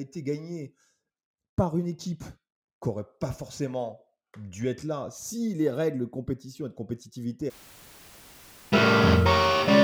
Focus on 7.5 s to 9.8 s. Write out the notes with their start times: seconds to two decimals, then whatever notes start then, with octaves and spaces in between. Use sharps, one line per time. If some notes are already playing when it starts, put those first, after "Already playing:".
8.73 A2 G3 A3 A#4 E6
9.03 F2
9.26 G4 C#5 A#5
9.68 G#3 C#4 D5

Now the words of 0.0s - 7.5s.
été gagnée par une équipe qui n'aurait pas forcément dû être là si les règles de compétition et de compétitivité